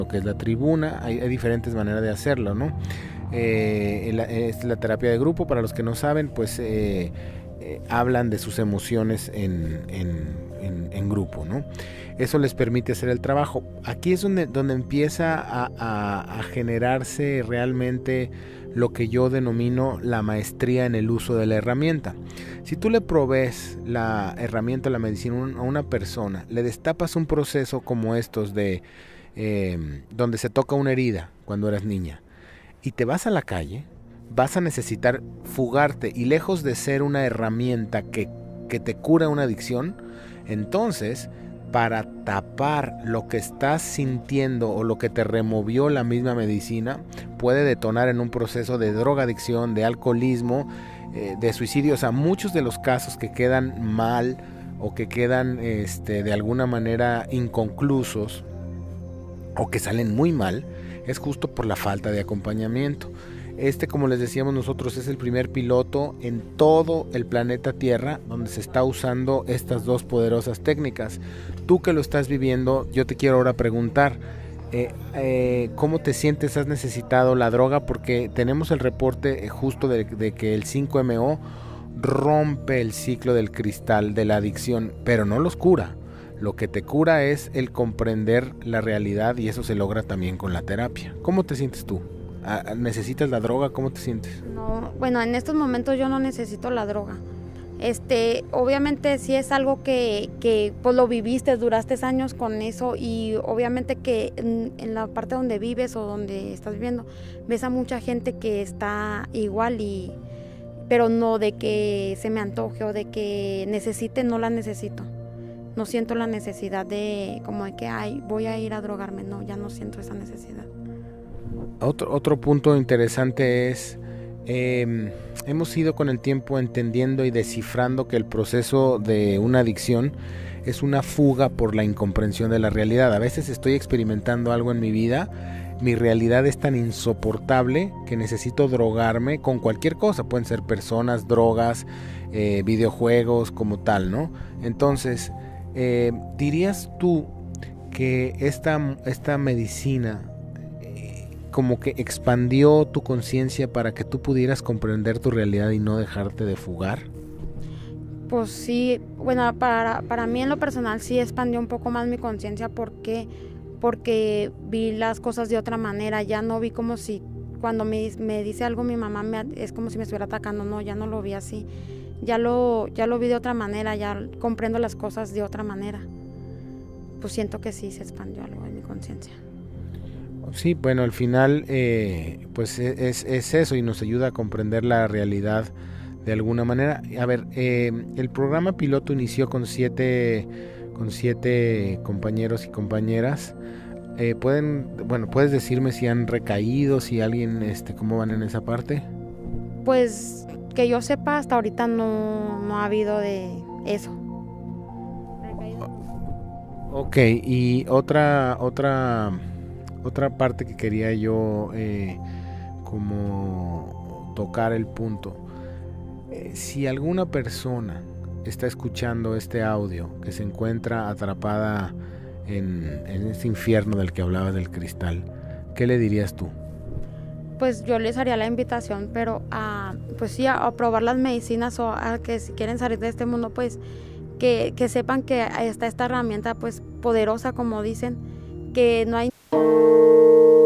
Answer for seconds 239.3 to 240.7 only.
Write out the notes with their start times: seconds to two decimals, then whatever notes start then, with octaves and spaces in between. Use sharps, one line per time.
239.52 D#3 A3